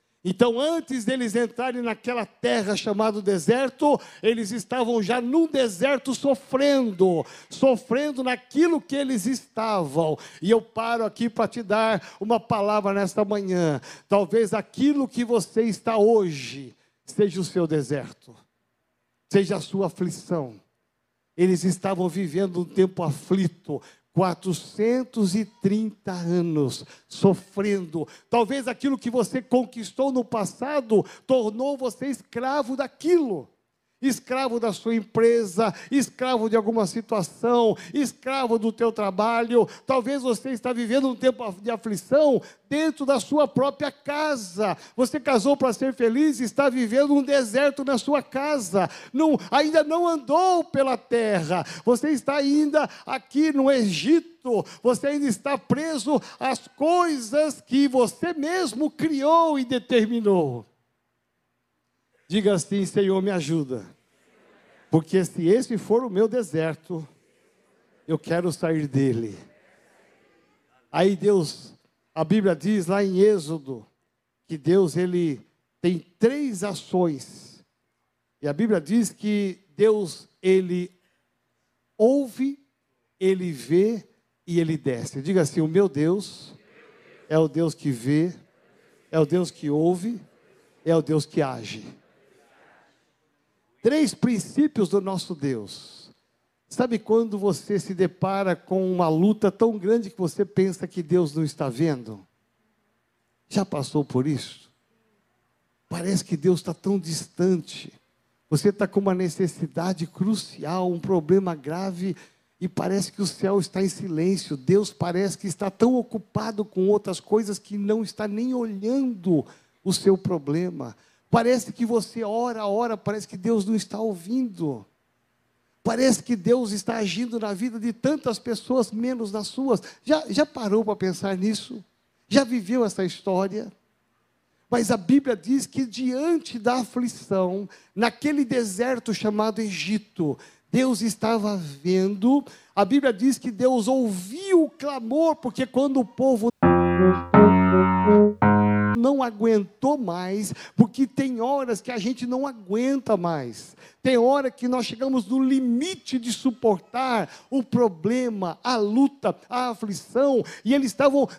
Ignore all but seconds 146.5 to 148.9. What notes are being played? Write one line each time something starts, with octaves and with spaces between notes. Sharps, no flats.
F2
F#3
F#2 G#3
F#3
G#3
G#2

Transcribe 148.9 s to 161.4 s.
não aguentou mais, porque tem horas que a gente não aguenta mais, tem hora que nós chegamos no limite de suportar o problema, a luta, a aflição, e eles estavam